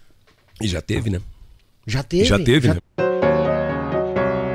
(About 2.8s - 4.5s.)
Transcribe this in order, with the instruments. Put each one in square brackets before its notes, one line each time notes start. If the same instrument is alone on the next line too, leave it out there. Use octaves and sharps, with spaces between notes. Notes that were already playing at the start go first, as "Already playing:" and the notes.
[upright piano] F#3 C5
D#2 C#5
D#2 D#5
C#3 C#5
F#3 D#5
C2 C#5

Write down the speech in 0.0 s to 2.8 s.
E já teve, né? Já teve, já teve, já né?